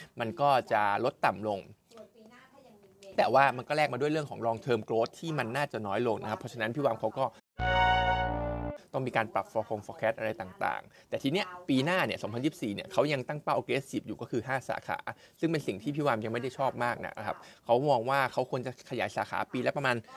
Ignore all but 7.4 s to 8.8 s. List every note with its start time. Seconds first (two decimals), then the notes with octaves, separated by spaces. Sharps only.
7.59 A#1 C#5 F#5 A#5
8.29 D4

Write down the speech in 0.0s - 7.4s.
มันก็จะลดต่ำลง แต่ว่ามันก็แลกมาด้วยเรื่องของ long term growth ที่มันน่าจะน้อยลงนะครับ เพราะฉะนั้นพี่วามเขาก็